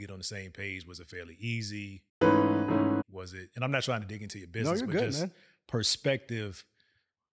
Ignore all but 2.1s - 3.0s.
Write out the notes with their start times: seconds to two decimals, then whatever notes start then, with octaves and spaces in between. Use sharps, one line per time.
2.21 G#2 E3 A3 C#4 B4
2.68 G#2 E3 A3 C#4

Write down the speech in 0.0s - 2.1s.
get on the same page? Was it fairly easy?